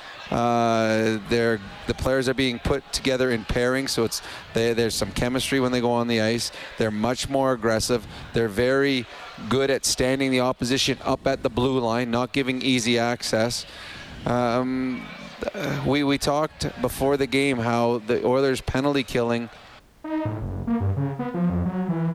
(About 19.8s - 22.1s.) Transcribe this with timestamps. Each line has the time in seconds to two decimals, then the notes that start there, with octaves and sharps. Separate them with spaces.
20.04 D#4
20.25 A2
20.41 F#1
20.67 A#3
20.80 G2
20.97 C#3
21.19 B3
21.34 F3
21.50 F2
21.65 F#3
21.88 E3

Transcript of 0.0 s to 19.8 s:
Uh, they're the players are being put together in pairings, so it's they, there's some chemistry when they go on the ice. They're much more aggressive. They're very good at standing the opposition up at the blue line, not giving easy access. Um, we we talked before the game how the Oilers penalty killing